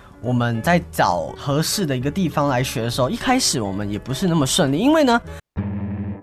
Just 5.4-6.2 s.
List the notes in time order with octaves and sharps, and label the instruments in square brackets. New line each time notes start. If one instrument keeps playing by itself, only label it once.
[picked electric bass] F#2 A2 G3 G#3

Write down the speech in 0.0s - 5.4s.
我们在找合适的一个地方来学的时候，一开始我们也不是那么顺利，因为呢，